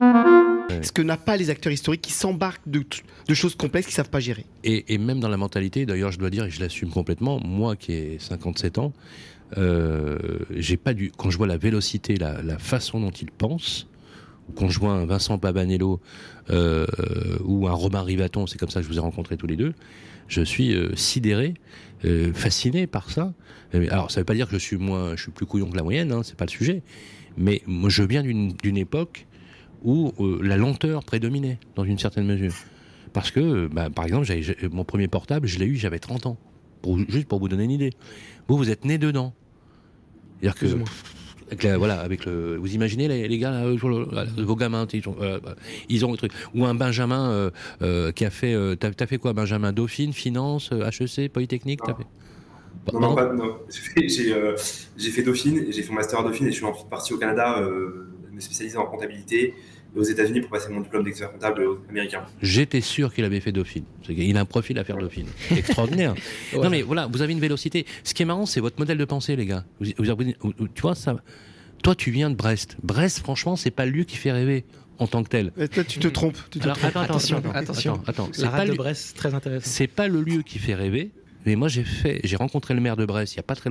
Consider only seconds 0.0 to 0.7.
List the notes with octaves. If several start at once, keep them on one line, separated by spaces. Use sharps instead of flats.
B3
A#3
F4